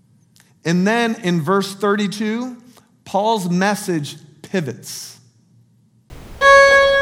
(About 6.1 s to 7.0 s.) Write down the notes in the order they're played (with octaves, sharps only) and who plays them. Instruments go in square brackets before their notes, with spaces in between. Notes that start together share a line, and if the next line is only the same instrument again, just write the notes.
[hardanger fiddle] C#5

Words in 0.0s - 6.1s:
And then in verse 32, Paul's message pivots.